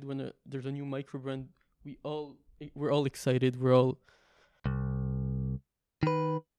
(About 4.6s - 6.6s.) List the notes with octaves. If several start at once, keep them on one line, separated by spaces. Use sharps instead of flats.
C2
D#3 B4